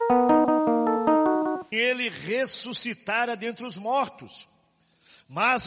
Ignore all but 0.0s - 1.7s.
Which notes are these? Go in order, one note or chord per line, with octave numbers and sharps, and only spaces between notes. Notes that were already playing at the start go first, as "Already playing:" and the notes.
Already playing: A#4
B3
D#4
D#4
A#3
A4
D#4
F#4
F#4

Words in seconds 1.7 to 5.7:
ele ressuscitara dentre os mortos. Mas